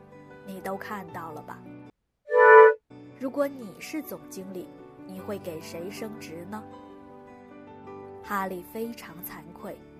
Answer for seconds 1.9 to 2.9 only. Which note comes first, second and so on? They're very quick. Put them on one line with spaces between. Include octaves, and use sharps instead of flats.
D5 A4 B4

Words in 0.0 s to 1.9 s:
：“你都看到了吧？